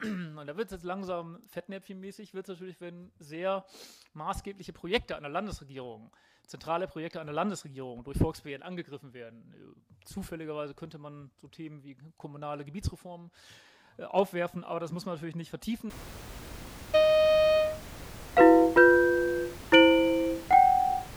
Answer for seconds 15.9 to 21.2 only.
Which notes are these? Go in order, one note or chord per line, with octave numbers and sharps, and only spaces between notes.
D#5
E4 F#4 B4 F5
F4 B4 G6
E4 C5 D7 F#7
F#5 G5